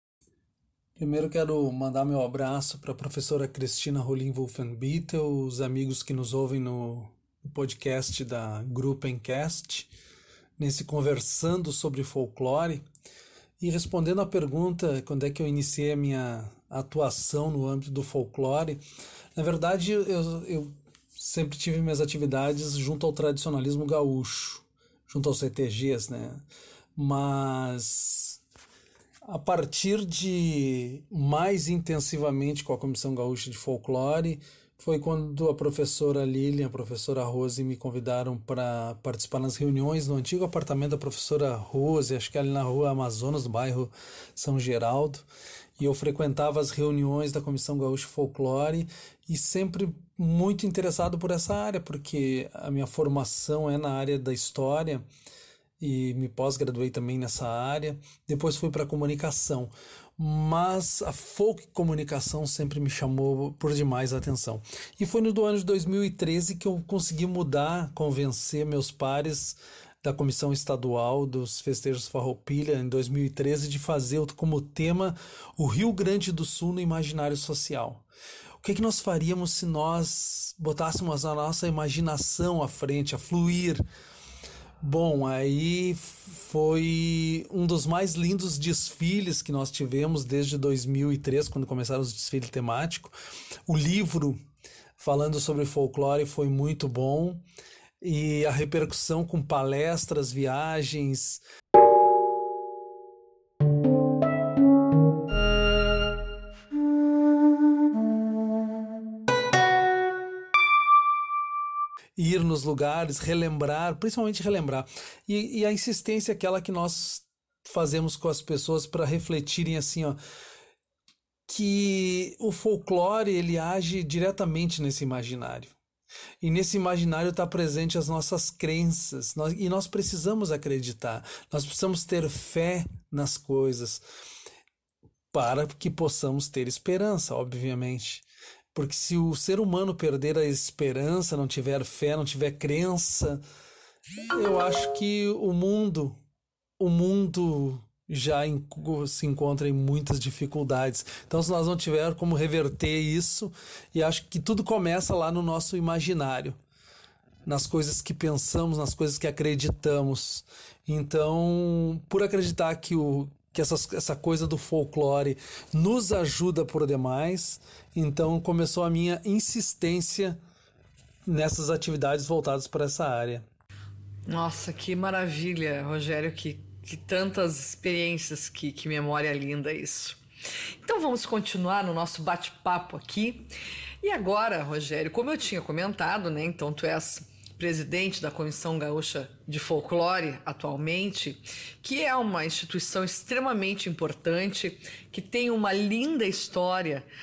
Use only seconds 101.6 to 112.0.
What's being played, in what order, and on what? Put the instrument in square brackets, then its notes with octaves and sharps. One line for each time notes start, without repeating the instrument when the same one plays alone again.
[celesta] F#4 G4 A4 A#4 D5 G#5
[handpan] D3
C4
E5
C#4
D#3
[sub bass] E1 [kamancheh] G#3 F6
[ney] D4
A3
[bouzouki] B4
F#4
[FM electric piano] D6